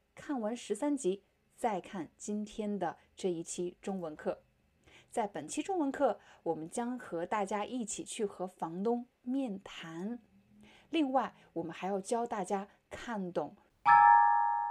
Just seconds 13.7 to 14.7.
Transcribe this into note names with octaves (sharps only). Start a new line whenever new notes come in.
G#5 A#5 D6 E6 G#6 A6